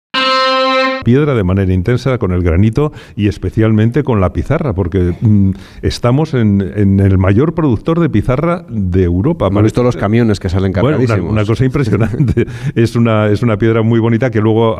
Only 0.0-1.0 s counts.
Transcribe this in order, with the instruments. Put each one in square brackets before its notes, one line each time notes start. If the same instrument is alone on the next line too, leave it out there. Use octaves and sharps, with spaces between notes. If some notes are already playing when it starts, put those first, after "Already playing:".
[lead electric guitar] C4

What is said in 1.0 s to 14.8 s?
piedra de manera intensa, con el granito y especialmente con la pizarra, porque mm, estamos en, el mayor productor de pizarra de Europa. Hemos visto los camiones que salen cargadísimos. Bueno, una, cosa impresionante. es, una, es una piedra muy bonita que luego,